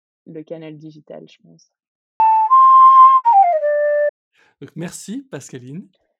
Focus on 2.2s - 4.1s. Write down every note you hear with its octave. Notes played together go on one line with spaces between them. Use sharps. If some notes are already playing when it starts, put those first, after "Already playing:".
Already playing: A5
C6
A#5
G5
F5
D#5
D5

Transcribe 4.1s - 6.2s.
Donc merci Pascaline.